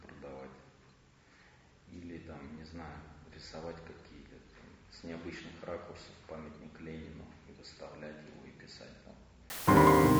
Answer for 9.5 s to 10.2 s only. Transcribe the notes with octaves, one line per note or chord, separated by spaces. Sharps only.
D#2 D3 G3 C4 C6
B5
C6
C3 D#3